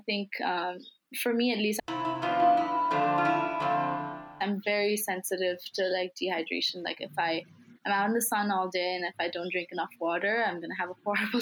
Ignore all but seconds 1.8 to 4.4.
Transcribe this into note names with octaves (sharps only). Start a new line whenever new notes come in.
C3 E4
E4
F3 B3 D4 F4
E4
G2 E4
D3 F3 A3 C4 D4
F4
G2 E4
D3 F3 A3 C4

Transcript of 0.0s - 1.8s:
think um, for me, at least,